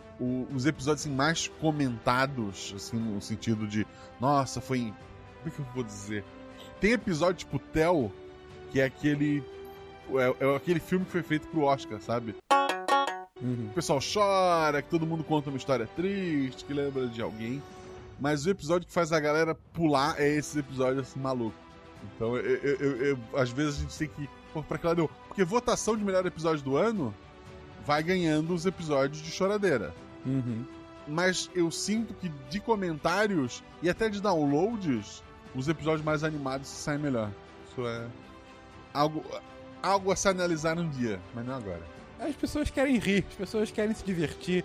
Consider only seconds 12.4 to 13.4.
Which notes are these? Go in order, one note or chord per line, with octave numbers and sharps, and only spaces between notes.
C#4 F#4
F#3
C#4 F#4
F#3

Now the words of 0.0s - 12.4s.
o- os episódios assim, mais comentados, assim, no sentido de, nossa, foi. Como é que eu vou dizer? Tem episódio tipo Tel, que é aquele. É, é aquele filme que foi feito pro Oscar, sabe?